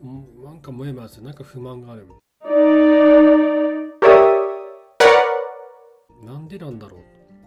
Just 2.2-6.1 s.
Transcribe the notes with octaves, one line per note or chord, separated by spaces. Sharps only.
D#4 D5
G4 A#4 C#5 D5 E5 D#6
A#4 B4 C#5 D5 F#5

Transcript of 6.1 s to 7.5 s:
なんでなんだろう。